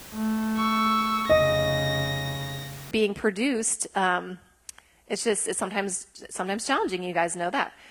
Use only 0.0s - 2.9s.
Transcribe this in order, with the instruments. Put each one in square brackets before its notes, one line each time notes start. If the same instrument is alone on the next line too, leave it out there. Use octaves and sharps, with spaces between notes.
[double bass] A3
[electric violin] C#6 E6
[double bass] F1 C#3 [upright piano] D#5 [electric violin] A#6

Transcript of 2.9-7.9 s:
being produced, um, it's just it's sometimes sometimes challenging. You guys know that.